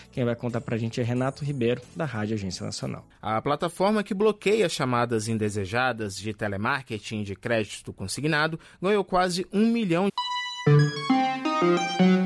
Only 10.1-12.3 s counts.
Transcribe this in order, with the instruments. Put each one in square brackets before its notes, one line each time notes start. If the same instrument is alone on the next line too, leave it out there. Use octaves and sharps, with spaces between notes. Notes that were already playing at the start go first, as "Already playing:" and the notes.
[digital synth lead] B5
D3
G#6
C#6
C4
D#4
F3
G5
F#3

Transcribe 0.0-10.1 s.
Quem vai contar pra gente é Renato Ribeiro, da Rádio Agência Nacional. A plataforma que bloqueia chamadas indesejadas de telemarketing de crédito consignado ganhou quase um milhão